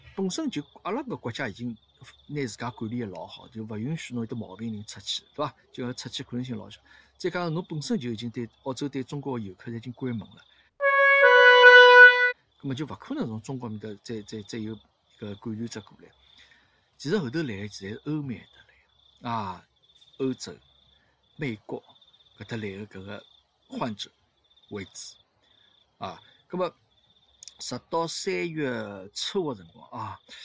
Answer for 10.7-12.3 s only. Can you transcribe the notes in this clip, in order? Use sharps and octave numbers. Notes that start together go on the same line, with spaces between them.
C#5
B4
B4